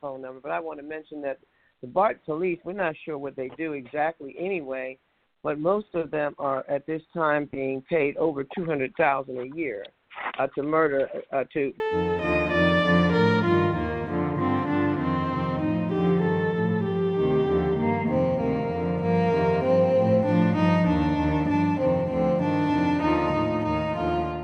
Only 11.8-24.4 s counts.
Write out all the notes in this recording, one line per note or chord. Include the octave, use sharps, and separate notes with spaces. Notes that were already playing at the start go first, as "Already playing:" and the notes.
Already playing: A4
F2 D#3
D#2 D3 F3 D#5
F2 D#3 D5
F2 D3 F3
A2 F3 A#4
G2 D#3 F4
D#2 D#3 A#3
F2 D3 F3
G2 D3 F3 C4
G2 D3 F3 D4
F2 D#3 C4
F2 C3 D#3
A2 F3 D#4
F2 D3 F3 G4
G2 D#3 A4
A2 F3
G2 F3 G4
D2 C3 D#3
D#2 D3 F3
G2 D#3 A#3
F2 C3 D#3 C4
D2 C3 D#3 A#3
F2 D3 F3
G2 F3 A#3
F2 C3 D#3
G2 F3 C4
A2 F3
A2 F3 D4
G2 F3 D#4
D#2 D#3 D4
D#2 D#3
G2 F3 D4
F2 C3 D#3 C4
D2 D3 F3 C4
G2 D#3 D4
F2 C3 D#3
D#2 D3 F3 D#4
A2 F3
D#2 D#3 D#4
D#2 D3 F3 F4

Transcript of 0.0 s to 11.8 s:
phone number, but I want to mention that the BART police, we're not sure what they do exactly anyway, but most of them are at this time being paid over two hundred thousand a year uh, to murder. Uh, to